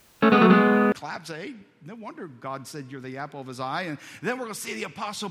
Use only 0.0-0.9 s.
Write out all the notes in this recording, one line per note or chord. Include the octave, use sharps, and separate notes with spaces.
A3 C#4
G#3 B3
F#3 A3
G#3 B3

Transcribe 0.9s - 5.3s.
clap, and say, hey, no wonder God said you're the apple of his eye. And then we're going to see the Apostle